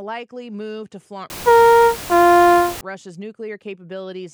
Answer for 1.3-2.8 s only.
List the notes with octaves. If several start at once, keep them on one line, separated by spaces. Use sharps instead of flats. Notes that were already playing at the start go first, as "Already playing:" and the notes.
A#4
F4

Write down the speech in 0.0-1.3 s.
likely move to flaunt